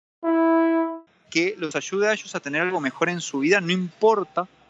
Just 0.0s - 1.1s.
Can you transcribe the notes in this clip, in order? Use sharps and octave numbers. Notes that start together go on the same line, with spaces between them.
E4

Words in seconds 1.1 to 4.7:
que los ayude a ellos a tener algo mejor en su vida, no importa